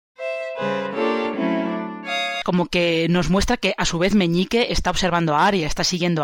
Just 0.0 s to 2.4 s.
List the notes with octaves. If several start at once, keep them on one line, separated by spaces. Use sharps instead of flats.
C5 E5
C#3 G3 G#4 B4 C5
A#3 D4 F4 G4 A4 C#5
F#3 A3 C4 C#4 E4
D4
C#5 F5 D#6